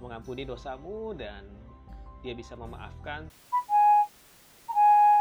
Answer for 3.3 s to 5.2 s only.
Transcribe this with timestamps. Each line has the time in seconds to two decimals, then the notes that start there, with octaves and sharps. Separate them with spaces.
3.52 B5
3.70 G#5
4.69 A#5
4.75 G#5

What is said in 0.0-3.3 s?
mengampuni dosamu dan dia bisa memaafkan